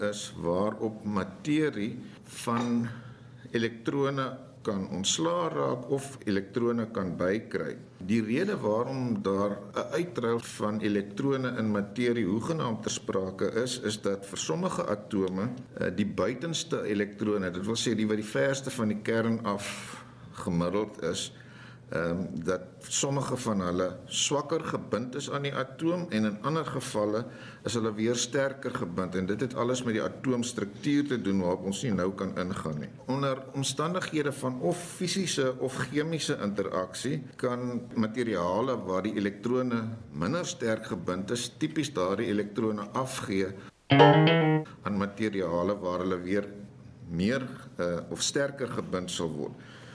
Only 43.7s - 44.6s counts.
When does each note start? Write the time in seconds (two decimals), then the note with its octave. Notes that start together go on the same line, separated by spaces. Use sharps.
43.91 C#3
43.99 D3 G#4 A#4
44.13 D#3
44.27 E3
44.41 D#3